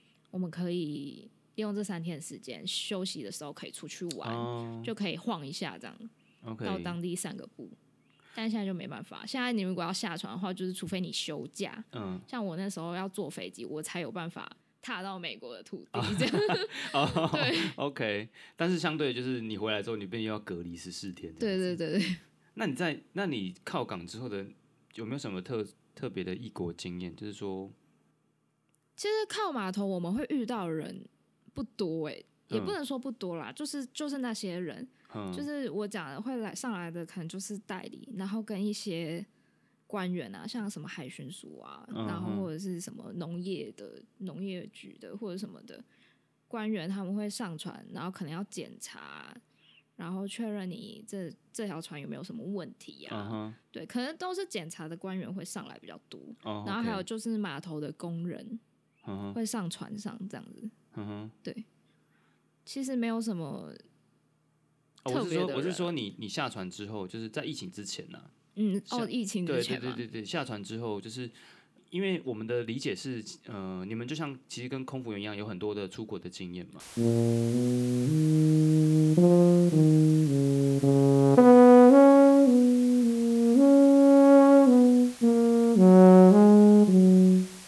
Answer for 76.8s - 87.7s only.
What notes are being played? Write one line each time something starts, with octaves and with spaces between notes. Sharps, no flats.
A#2
B2
D#3
F3
D#3
C#3
C#3
B3
C#4
B3
A#3
C#4
B3
A#3
F#3
G#3
F#3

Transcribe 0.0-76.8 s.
我们可以利用这三天的时间休息的时候可以出去玩，哦就可以晃一下这样，，OK，到当地散个步。但现在就没办法，现在你如果要下船的话，就是除非你休假，嗯，像我那时候要坐飞机，我才有办法踏到美国的土地。这样，哦 对，OK，但是相对就是你回来之后，你便又要隔离十四天，对对。对对。那你在那你靠港之后的有没有什么特特别的异国经验？就是说，其实靠码头我们会遇到的人不多哎、也嗯不能说不多啦，就是就是那些人，嗯，就是我讲的会来上来的，可能就是代理，然后跟一些官员啊，像什么海巡署啊，嗯然后或者是什么农业的农业局的或者什么的官员，他们会上船，然后可能要检查，然后确认你这这条船有没有什么问题啊，嗯，对，可能都是检查的官员会上来比较多，哦，然后还有就是码头的工人会上船上这样子，嗯哼。其实没有什么哦我是说，特别的人。我是说你你下船之后，就是在疫情之前呢、嗯哦疫情对对之前嘛，对对对，下船之后就是。因为我们的理解是，呃，你们就像其实跟空服员一样，有很多的出国的经验嘛。